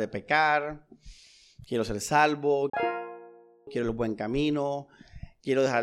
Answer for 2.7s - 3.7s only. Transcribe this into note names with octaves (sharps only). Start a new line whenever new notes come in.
F4 A#4 F5 G#5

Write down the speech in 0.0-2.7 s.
de pecar, quiero ser salvo,